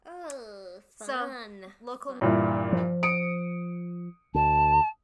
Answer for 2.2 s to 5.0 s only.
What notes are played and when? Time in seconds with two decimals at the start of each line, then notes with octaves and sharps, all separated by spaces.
2.21 G2 A#2 E3
2.72 F3
3.03 D#6 C#7 D7
4.34 D2 A5